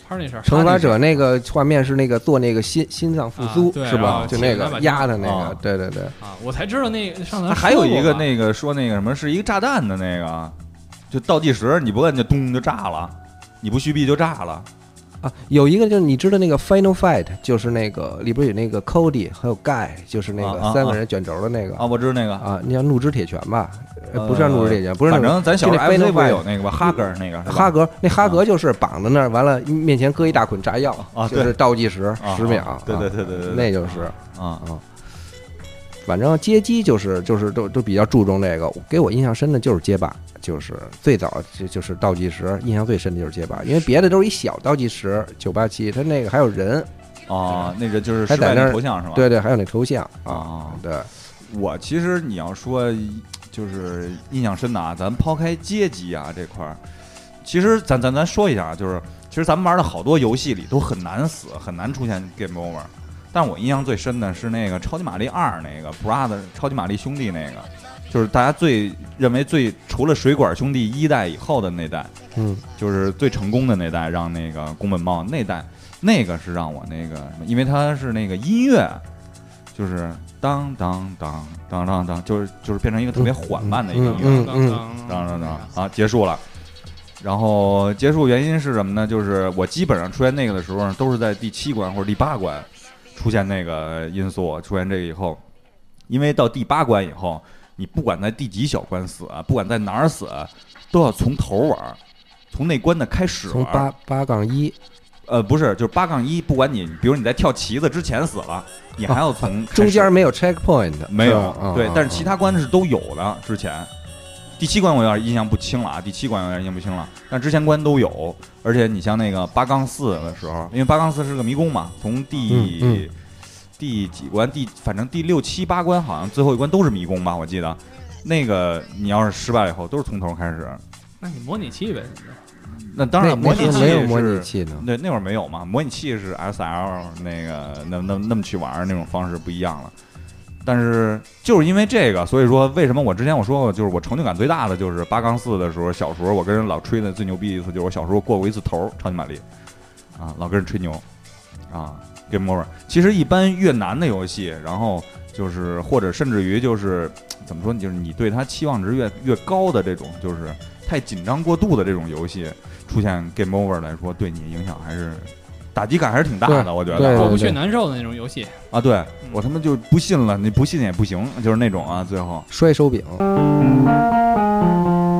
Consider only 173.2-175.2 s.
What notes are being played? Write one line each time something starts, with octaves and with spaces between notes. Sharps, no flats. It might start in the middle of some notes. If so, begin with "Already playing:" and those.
Already playing: G3
D3
C3
A#3
A#3
G#3
F3
F3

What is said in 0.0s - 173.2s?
惩罚者那个画面是那个做那个心心脏复苏是吧？就那个压的那个，对对对。啊，我才知道那上次还有一个那个说那个什么是一个炸弹的那个，就倒计时你不摁就咚就炸了，你不续币就炸了。啊，有一个就是你知道那个 Final Fight，就是那个里边有那个 Cody 还有 Guy，就是那个三个人卷轴的那个啊，我知道那个啊，那叫怒之铁拳吧？不是怒之铁拳，不是，反正咱小时候 Final Fight 有那个吧？哈格那个哈格，那哈格就是绑在那儿，完了面前搁一大捆炸药啊，就是倒计时十秒，对对对对对，那就是啊啊。反正街机就是就是都都比较注重这个，给我印象深的就是街霸，就是最早就就是倒计时，印象最深的就是街霸，因为别的都是一小倒计时，九八七，它那个还有人啊，那个就是还在那头像是吧？对对，还有那头像啊。对，我其实你要说就是印象深的啊，咱抛开街机啊这块儿，其实咱咱咱说一下啊，就是其实咱们玩的好多游戏里都很难死，很难出现 game over。但我印象最深的是那个超级玛丽二那个 Brother 超级玛丽兄弟那个，就是大家最认为最除了水管兄弟一代以后的那代，嗯，就是最成功的那代，让那个宫本茂那代，那个是让我那个什么，因为他是那个音乐，就是当当当当当当，就是就是变成一个特别缓慢的一个音乐，当当当啊，结束了。然后结束原因是什么呢？就是我基本上出现那个的时候，都是在第七关或者第八关。出现那个因素，出现这个以后，因为到第八关以后，你不管在第几小关死，不管在哪儿死，都要从头玩，从那关的开始。从八八杠一，呃，不是，就是八杠一。不管你，比如你在跳旗子之前死了，你还要从 中间没有 checkpoint，没有，对，但是其他关是都有的。之前。第七关我有点印象不清了啊，第七关有点印象不清了，但之前关都有，而且你像那个八杠四的时候，因为八杠四是个迷宫嘛，从第第几关第反正第六七八关好像最后一关都是迷宫吧，我记得，那个你要是失败了以后都是从头开始。那你模拟器呗？那当然模拟器没有模拟器呢，对，那会儿没有嘛，模拟器是 S L 那个那那那么去玩那种方式不一样了。但是就是因为这个，所以说为什么我之前我说过，就是我成就感最大的就是八杠四的时候，小时候我跟人老吹的最牛逼一次，就是我小时候过过一次头，超级玛丽，啊，老跟人吹牛，啊，Game Over。其实一般越难的游戏，然后就是或者甚至于就是怎么说，就是你对它期望值越越高的这种，就是太紧张过度的这种游戏，出现 Game Over 来说，对你影响还是。打击感还是挺大的，我觉得过不去难受的那种游戏啊！对我他妈就不信了，你不信也不行，就是那种啊，最后摔手柄，